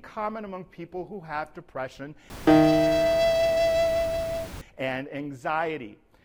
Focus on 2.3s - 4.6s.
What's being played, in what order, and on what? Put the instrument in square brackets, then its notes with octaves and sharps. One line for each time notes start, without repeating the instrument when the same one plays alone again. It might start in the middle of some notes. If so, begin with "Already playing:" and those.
[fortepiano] D#3 [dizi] E5